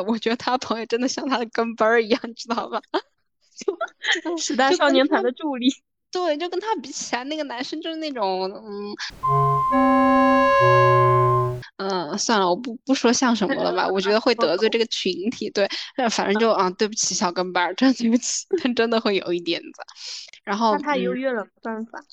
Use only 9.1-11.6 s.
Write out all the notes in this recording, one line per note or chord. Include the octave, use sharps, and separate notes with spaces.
C#3 C6
C4 C#5
B2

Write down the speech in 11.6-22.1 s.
嗯，算了，我不不说像什么了吧，我觉得会得罪这个群体。对，反正就啊，对不起，小跟班儿，真的对不起，他真的会有一点子。然后他太优越了，没办法。